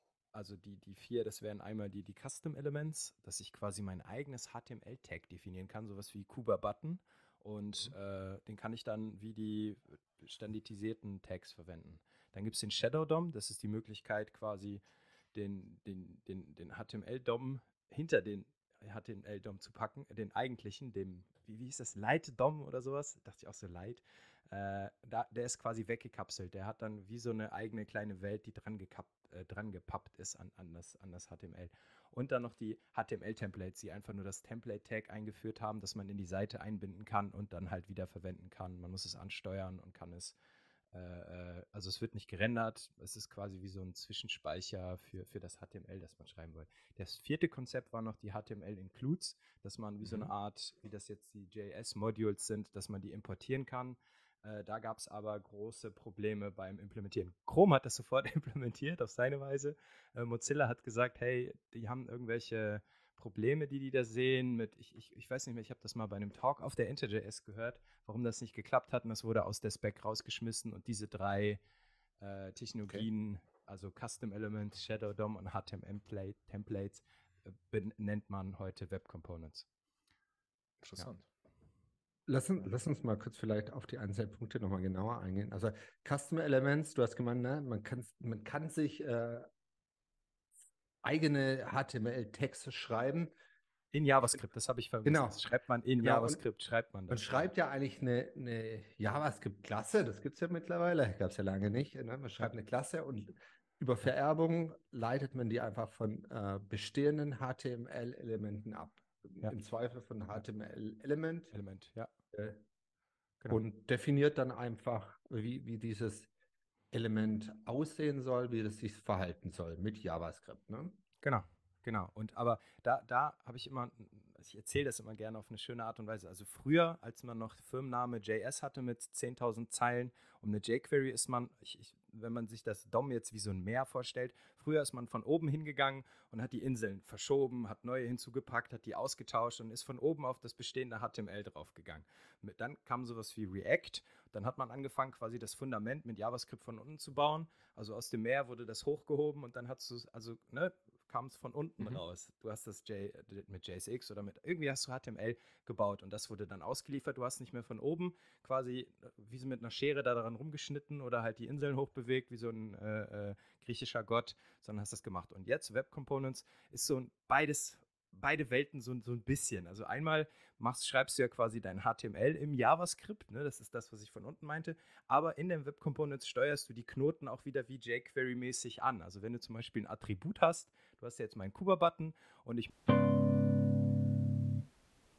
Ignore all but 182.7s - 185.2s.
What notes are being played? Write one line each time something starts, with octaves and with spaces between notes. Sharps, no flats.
G#2 C#3 B3 B4 D5 C6